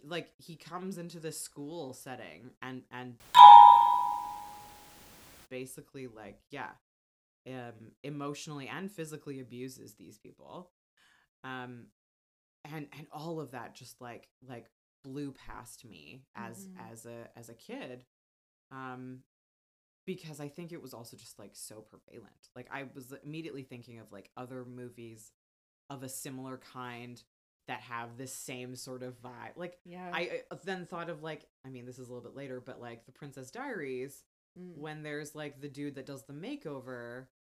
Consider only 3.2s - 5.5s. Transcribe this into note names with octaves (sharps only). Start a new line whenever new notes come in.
G#5 A#5 B5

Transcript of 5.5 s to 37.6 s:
basically like yeah um emotionally and physically abuses these people um and and all of that just like like blew past me as Mhm. as a as a kid um because i think it was also just like so prevalent like i was immediately thinking of like other movies of a similar kind that have this same sort of vibe like yeah I uh, then thought of like, I mean, this is a little bit later, but like the Princess Diaries, Mm. when there's like the dude that does the makeover,